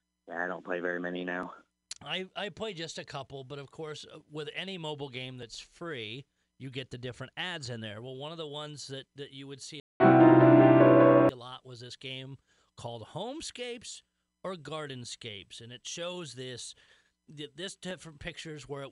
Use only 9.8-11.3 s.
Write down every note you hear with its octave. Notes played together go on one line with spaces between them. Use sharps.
C3 E3 G3 E4 F#4
D#4 F4
D4 E4
F4 G4
B4 C#5
B4 C#5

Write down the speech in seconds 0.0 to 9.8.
yeah, I don't play very many now. I I play just a couple, but of course, uh, with any mobile game that's free, you get the different ads in there. Well, one of the ones that that you would see